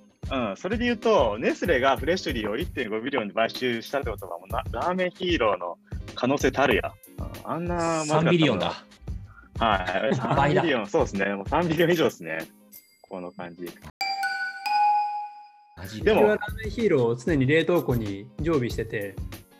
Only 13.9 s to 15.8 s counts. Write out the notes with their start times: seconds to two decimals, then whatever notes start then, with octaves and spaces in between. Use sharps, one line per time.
14.01 G5
14.23 F#6
14.66 G#5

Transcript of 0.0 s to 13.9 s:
うん、それで言うと、ネスレがフレッシュリーを1.5ビリオンで買収したってことはもうな、ラーメンヒーローの 可能性たるや。あんな、3 billion だ。はい、 3 billion、そうですね。もう3 billion 以上ですね。この感じ。